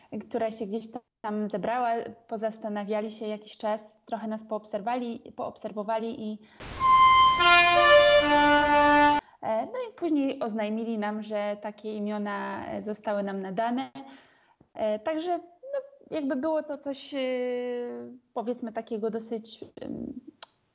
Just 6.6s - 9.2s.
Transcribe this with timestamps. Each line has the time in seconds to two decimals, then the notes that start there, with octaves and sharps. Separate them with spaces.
6.80 C6
7.39 F4
7.77 D5
8.22 D4
8.61 D4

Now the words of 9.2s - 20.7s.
e, no i później oznajmili nam, że takie imiona zostały nam nadane. Także no, jakby było to coś powiedzmy takiego dosyć